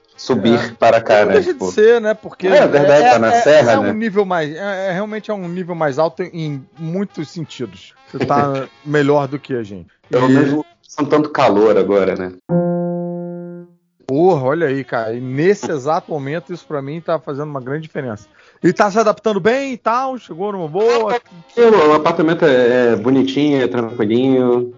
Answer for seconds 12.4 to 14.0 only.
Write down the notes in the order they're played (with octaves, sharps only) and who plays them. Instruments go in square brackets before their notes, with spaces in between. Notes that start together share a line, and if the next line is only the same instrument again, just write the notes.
[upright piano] F3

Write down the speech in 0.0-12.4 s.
subir para cá, É. Não né? deixa Tipo, de ser, né? Porque É verdade, tá na serra, é um né? nível mais, é, é realmente é um nível mais alto em muitos sentidos. Você tá melhor do que a gente. Pelo E- menos não são tanto calor agora, né?